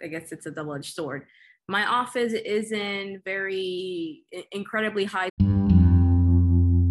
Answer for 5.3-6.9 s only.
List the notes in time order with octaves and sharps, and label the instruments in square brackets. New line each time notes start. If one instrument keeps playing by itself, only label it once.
[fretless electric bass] G2
F2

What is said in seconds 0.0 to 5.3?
I guess it's a double edged sword my office isn't very incredibly high